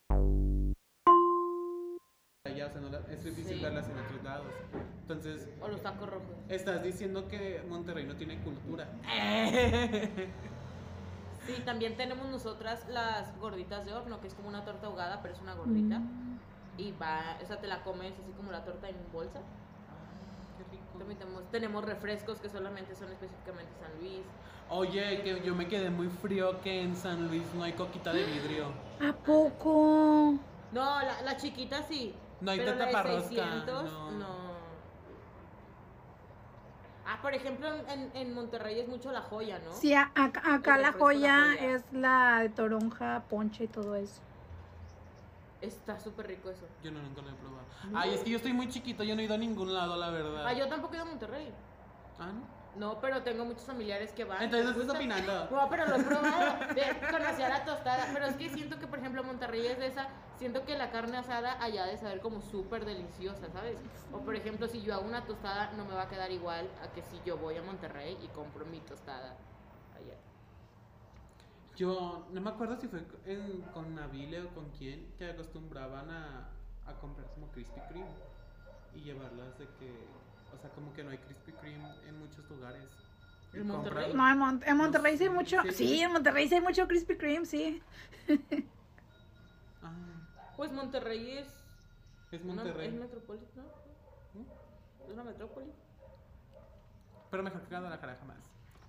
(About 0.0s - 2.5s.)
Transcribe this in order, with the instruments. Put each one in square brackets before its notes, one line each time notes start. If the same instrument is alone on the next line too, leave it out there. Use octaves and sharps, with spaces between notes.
[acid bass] G1
[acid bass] F4 [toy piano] C6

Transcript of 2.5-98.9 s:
allá, o sea, no la- es difícil Sí. verlas en otros lados. Entonces, O los tacos rojos. estás diciendo que Monterrey no tiene cultura. Sí, también tenemos nosotras las gorditas de horno, que es como una torta ahogada, pero es una gordita. Mm. Y va, esa te la comes así como la torta en bolsa. Qué rico. También tenemos, tenemos refrescos que solamente son específicamente San Luis. Oye, que yo me quedé muy frío que en San Luis no hay coquita de vidrio. ¿A poco? No, la, la chiquita sí. No hay pero la de taparrosca, 600, no. no. Ah, por ejemplo, en, en Monterrey es mucho la joya, ¿no? Sí, a- acá, acá la refresco, la joya joya. es la de toronja, ponche y todo eso. Está súper rico eso. Yo no, nunca lo he probado. Ay, es que yo estoy muy chiquito, yo no he ido a ningún lado, la verdad. Ah, yo tampoco he ido a Monterrey. Ah, ¿no? No, pero tengo muchos familiares que van. Entonces ¿Les estás opinando. No, pero lo he probado. Conocí a la tostada. Pero es que siento que, por ejemplo, Monterrey es de esa. Siento que la carne asada allá de saber como súper deliciosa, ¿sabes? O, por ejemplo, si yo hago una tostada, no me va a quedar igual a que si yo voy a Monterrey y compro mi tostada allá. Yo no me acuerdo si fue en- con Nabile o con quién que acostumbraban a, a comprar como Krispy Kreme y llevarlas de que, o sea, como que no hay Krispy Kreme en muchos lugares. ¿En Monterrey? No, en, Mon- en Monterrey sí hay mucho. Sí. Sí, en Monterrey sí hay mucho Krispy Kreme, sí. Ah, Pues Monterrey es. es una- Monterrey. es metrópoli, ¿no? ¿Mm? Es una metrópoli. Pero mejor que Guadalajara jamás.